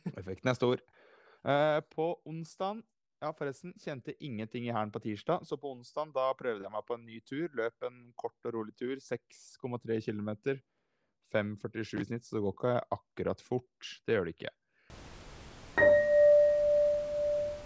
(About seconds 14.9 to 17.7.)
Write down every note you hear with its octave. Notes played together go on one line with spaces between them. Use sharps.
D5 A#6